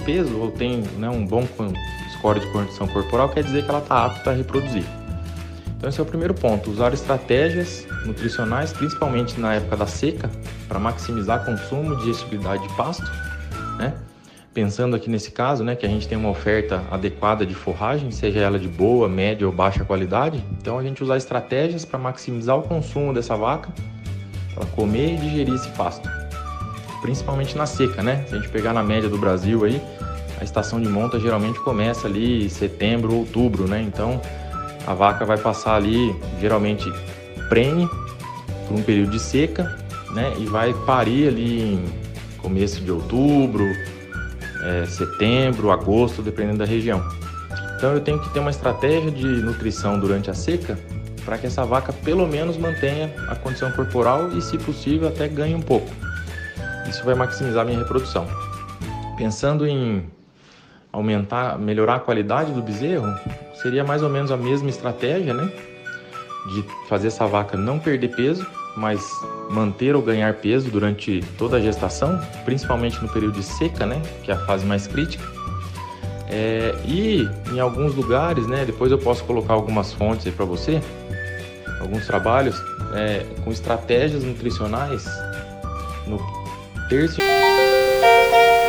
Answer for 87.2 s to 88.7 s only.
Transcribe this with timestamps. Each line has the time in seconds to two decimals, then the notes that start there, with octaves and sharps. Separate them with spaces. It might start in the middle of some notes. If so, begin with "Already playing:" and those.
Already playing: G4
87.29 F5
87.43 A#5
87.58 C5
87.72 C5
87.87 C5
88.02 A#4 F5
88.17 C5
88.32 A#4 F5
88.47 F5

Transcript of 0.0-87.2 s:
peso ou tem né, um bom score de condição corporal, quer dizer que ela está apta a reproduzir. Então esse é o primeiro ponto, usar estratégias nutricionais, principalmente na época da seca, para maximizar consumo de digestibilidade de pasto, né? Pensando aqui nesse caso, né, que a gente tem uma oferta adequada de forragem, seja ela de boa, média ou baixa qualidade, então a gente usar estratégias para maximizar o consumo dessa vaca, para comer e digerir esse pasto. Principalmente na seca, né? Se a gente pegar na média do Brasil aí, a estação de monta geralmente começa ali em setembro, outubro, né? Então, a vaca vai passar ali, geralmente, prene por um período de seca, né? E vai parir ali em começo de outubro, é, setembro, agosto, dependendo da região. Então eu tenho que ter uma estratégia de nutrição durante a seca para que essa vaca pelo menos mantenha a condição corporal e, se possível, até ganhe um pouco. Isso vai maximizar minha reprodução. Pensando em aumentar, melhorar a qualidade do bezerro, seria mais ou menos a mesma estratégia, né? De fazer essa vaca não perder peso, mas manter ou ganhar peso durante toda a gestação, principalmente no período de seca, né? Que é a fase mais crítica. É, e em alguns lugares, né? Depois eu posso colocar algumas fontes aí para você, alguns trabalhos é, com estratégias nutricionais no terço